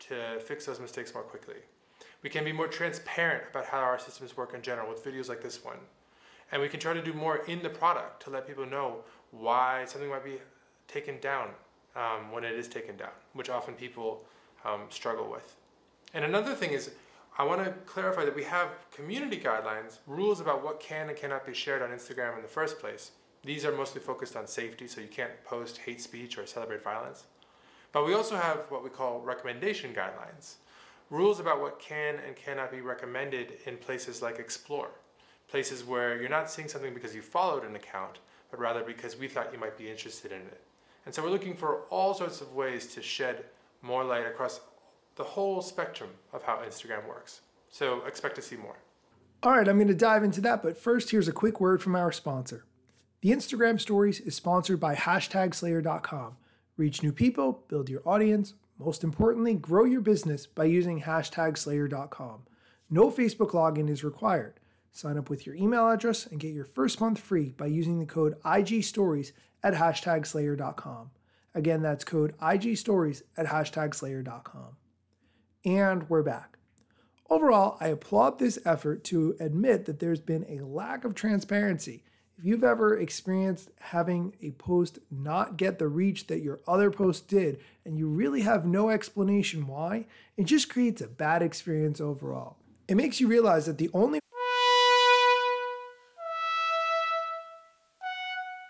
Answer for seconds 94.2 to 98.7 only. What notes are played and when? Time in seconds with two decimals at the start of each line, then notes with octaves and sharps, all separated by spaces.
94.35 B4
96.19 E5
98.03 F#5